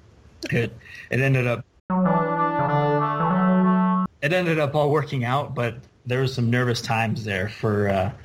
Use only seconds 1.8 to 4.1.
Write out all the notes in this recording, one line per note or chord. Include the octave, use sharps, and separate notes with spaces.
F#3
E3 D4
D4
C#3
D3 D4
A3
E3
F#3 A3
A3